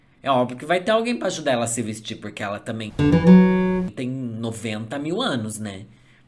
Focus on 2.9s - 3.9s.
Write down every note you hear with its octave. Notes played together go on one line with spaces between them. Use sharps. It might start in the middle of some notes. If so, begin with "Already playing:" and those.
D3
E3
F#3